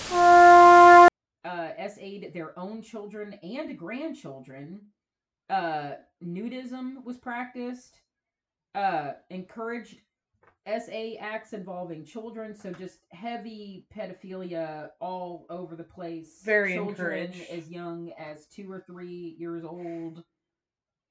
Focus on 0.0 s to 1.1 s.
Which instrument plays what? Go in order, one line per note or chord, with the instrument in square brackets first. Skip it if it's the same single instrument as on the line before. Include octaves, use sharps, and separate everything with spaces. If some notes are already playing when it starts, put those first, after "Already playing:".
[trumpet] F4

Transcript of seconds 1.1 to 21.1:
uh, SA'd their own children and grandchildren. Uh, nudism was practiced. Uh, encouraged SA acts involving children, so just heavy pedophilia all over the place. Very children encouraged. as young as two or three years old,